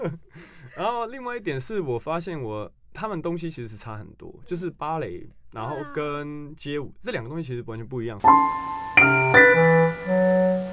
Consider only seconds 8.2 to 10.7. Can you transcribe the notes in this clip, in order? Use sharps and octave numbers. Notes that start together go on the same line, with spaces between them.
A5 C6
C3 F6 D7
B4 A6 B6
E3
F#3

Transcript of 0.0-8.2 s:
然后另外一点是我发现我。他们东西其实是差很多，就是芭蕾，然后跟街舞、啊、这两个东西其实完全不一样。